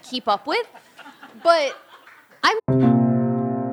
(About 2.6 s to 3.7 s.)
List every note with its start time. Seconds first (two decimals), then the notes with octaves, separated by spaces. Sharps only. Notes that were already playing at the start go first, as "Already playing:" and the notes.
2.68 C3
2.83 A#2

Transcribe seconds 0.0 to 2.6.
keep up with, but I'm